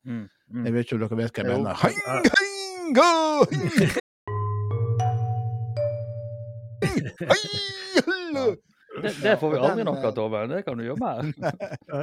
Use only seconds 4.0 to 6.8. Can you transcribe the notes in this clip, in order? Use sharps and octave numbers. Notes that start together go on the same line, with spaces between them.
G#2
A#2
F#5
D5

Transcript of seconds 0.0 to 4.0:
Mm, mm. Jeg vet ikke om dere vet hva jeg Jo. mener. Hei, hei, hei! hei,